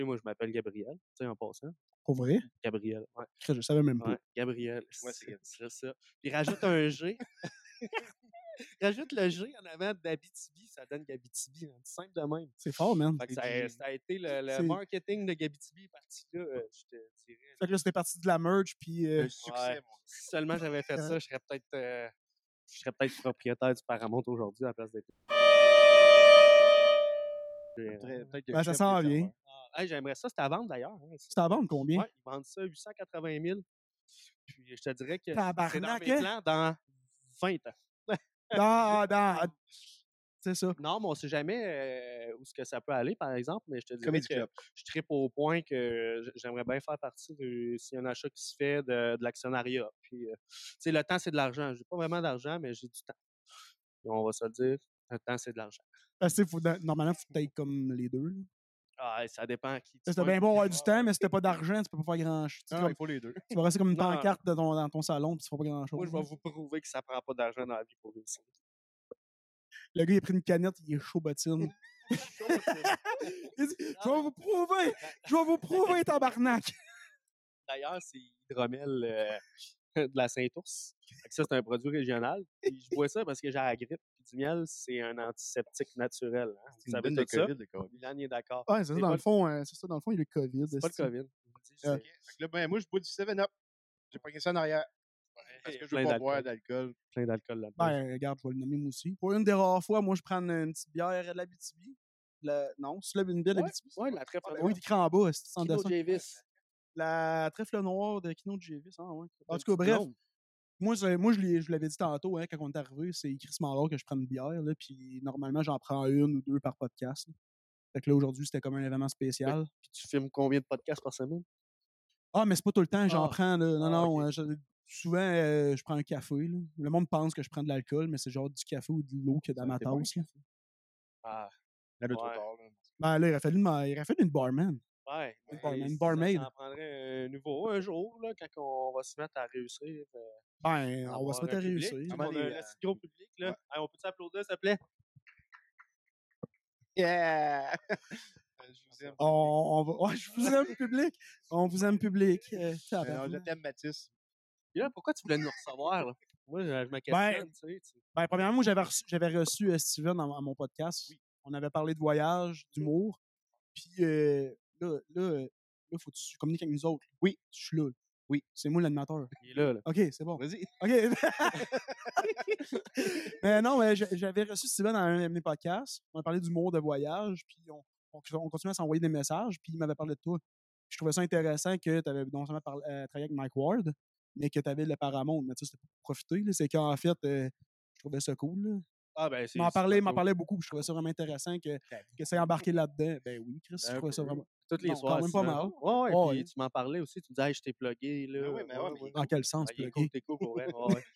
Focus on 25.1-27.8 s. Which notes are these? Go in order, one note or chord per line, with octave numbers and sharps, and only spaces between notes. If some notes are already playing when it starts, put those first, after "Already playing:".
D5 D#5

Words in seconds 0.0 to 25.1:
Moi, je m'appelle Gabriel, tu sais, en passant. pour vrai, Gabriel, ouais. je savais même pas. Ouais, Gabriel. Ouais, c'est c'est ça. Puis rajoute un G. rajoute le G en avant d'Abitibi, ça donne Gabitibi. hein, simple de même. C'est fort, man. Fait que ça, a, ça a été le, marketing de Gabitibi parti là, euh, je te dirais. Fait que là, c'était parti de la merge, puis euh, Le succès, Ouais. Si seulement j'avais fait ça, je serais peut-être euh, je serais peut-être propriétaire du Paramount aujourd'hui à la place d'être.